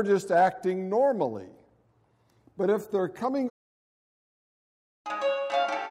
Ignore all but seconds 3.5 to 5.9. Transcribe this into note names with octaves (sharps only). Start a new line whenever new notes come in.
G#3 G#4
C#5
A3 C#4 F5
G4 A4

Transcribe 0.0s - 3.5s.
just acting normally. But if they're coming